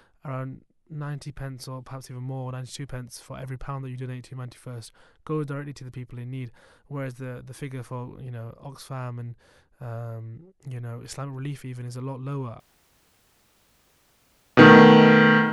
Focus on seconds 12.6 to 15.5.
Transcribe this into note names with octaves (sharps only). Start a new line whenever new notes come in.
B2 D#3 A3